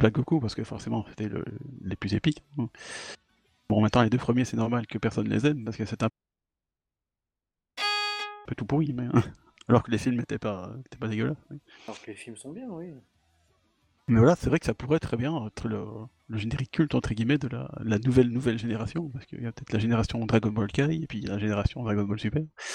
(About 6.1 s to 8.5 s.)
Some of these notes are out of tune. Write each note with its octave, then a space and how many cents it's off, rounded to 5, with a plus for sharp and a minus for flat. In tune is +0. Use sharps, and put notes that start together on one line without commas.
G#4 -5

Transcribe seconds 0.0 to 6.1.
Black Goku, parce que forcément, c'était le- les plus épiques. hein. Bon, maintenant, les deux premiers, c'est normal que personne les aime, parce que c'était un